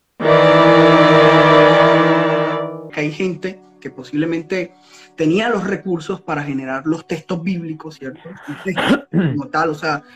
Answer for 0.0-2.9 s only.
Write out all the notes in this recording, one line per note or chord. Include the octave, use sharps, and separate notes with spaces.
D#3 E3 D5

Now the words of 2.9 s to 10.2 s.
que hay gente que posiblemente tenía los recursos para generar los textos bíblicos, ¿cierto? Como tal, o sea,